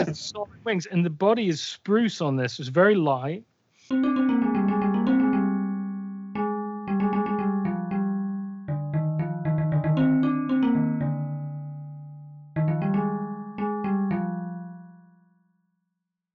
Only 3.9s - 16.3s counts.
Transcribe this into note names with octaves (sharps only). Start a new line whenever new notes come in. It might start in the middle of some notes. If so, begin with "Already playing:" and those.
C4
D4
C4
A#3
G#3
G3
G#3
G3
A#3
C4
G#3
G3
G#3
G3
G#3
G#3
G#3
G3
F3
G3
D3
D#3
F3
D#3
D#3
D3
D#3
C4
D4
C4
A#3
D#3
D3
D#3
F3
G3
G#3
G#3
G3
F3